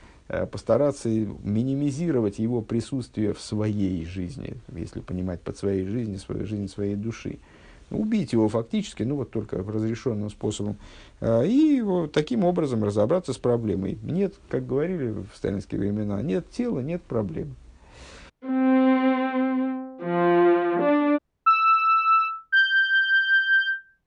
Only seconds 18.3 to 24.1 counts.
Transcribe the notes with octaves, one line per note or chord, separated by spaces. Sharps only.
C4
F3
D4
E6
G6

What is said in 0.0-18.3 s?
э, постараться минимизировать его присутствие в своей жизни, если понимать под своей жизнью, свою жизнь своей души убить его фактически, ну вот только разрешенным способом, а, и вот таким образом разобраться с проблемой. Нет, как говорили в сталинские времена, нет тела, нет проблем.